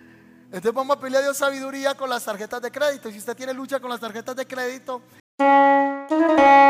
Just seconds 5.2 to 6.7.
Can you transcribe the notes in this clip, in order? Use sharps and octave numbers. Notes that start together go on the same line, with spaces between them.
C#4
D#4
E4
D#4
C#4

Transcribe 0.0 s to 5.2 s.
Entonces vamos a pedirle a Dios sabiduría con las tarjetas de crédito. Si usted tiene lucha con las tarjetas de crédito,